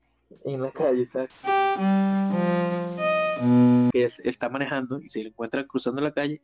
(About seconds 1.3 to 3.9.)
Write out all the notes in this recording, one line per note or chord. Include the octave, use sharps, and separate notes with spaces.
G4
G3
F3
D#5
B2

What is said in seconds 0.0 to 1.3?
en la calle, ¿sabes?